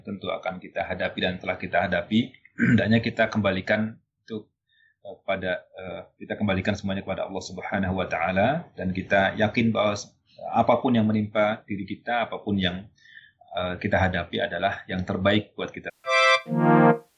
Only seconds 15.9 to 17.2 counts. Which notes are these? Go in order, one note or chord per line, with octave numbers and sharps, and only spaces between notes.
C5 E5 D6
D#3 F3 A#3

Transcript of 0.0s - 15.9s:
tentu akan kita hadapi dan telah kita hadapi, hendaknya kita kembalikan uh, pada kita kembalikan semuanya kepada Allah Subhanahu wa taala dan kita yakin bahwa apa pun yang menimpa diri kita, apa pun yang uh, kita hadapi adalah yang terbaik buat kita